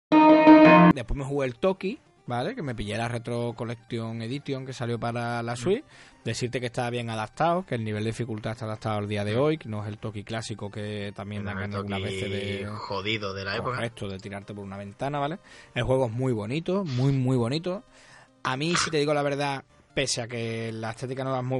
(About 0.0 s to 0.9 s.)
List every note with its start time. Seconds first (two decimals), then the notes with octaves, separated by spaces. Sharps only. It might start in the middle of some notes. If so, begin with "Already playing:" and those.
0.12 D#4
0.29 D#4
0.47 D#4
0.65 F2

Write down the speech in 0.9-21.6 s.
Después me jugué el Toki, ¿vale? Que me pillé la Retro Collection Edition que salió para la Switch. Decirte que está bien adaptado, que el nivel de dificultad está adaptado al día de hoy, que no es el Toki clásico que también dan algunas veces de jodido de la época. correcto de tirarte por una ventana, ¿vale? El juego es muy bonito, muy, muy bonito. A mí, si te digo la verdad, pese a que la estética nueva es muy